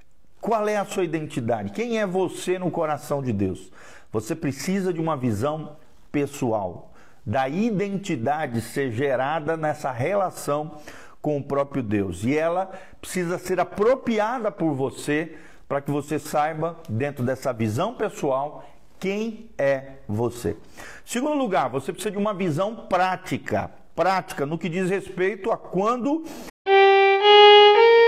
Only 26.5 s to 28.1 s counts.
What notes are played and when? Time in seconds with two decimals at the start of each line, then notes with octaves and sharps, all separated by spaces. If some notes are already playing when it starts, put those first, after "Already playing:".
26.68 G4
27.22 G#4
27.77 A#4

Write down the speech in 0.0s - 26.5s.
Qual é a sua identidade? Quem é você no coração de Deus? Você precisa de uma visão pessoal, da identidade ser gerada nessa relação com o próprio Deus. E ela precisa ser apropriada por você para que você saiba, dentro dessa visão pessoal, quem é você. Segundo lugar, você precisa de uma visão prática. prática no que diz respeito a quando